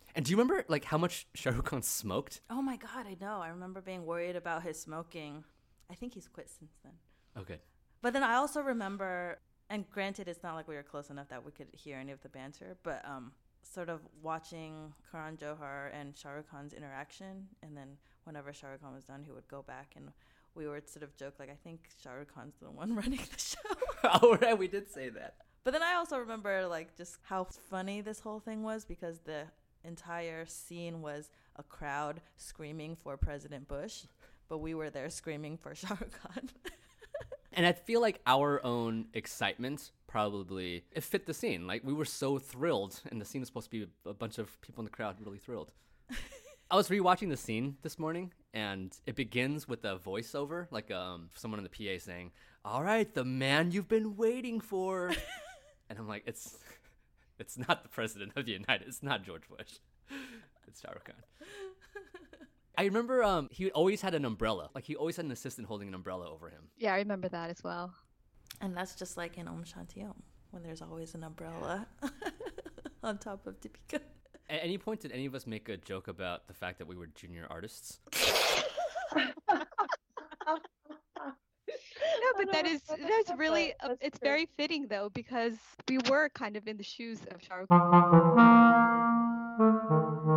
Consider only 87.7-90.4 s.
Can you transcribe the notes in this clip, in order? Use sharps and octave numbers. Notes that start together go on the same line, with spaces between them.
F3
F3
E3
A#3
A3
D#3
D#3